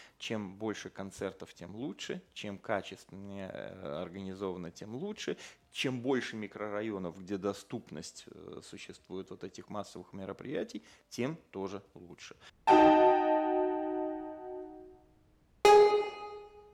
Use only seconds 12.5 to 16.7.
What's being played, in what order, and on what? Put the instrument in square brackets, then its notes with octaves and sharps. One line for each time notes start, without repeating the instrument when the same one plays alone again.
[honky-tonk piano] D#4 F#4 D#5 G5 A5
[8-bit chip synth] G#4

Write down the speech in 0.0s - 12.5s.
Чем больше концертов, тем лучше, чем качественнее организовано, тем лучше, чем больше микрорайонов, где доступность э, существует вот этих массовых мероприятий, тем тоже лучше.